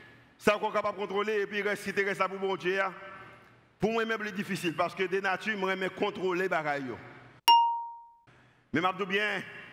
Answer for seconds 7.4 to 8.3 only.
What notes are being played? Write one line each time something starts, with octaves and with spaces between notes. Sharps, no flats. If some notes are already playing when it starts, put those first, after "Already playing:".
A#5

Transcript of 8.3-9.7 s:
Mais je dis bien,